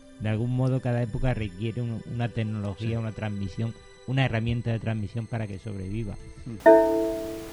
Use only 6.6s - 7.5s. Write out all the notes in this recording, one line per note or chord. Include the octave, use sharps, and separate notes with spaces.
D4 E4 A4 C#5 E5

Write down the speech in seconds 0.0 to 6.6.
De algún modo cada época requiere una tecnología, una transmisión, una herramienta de transmisión para que sobreviva.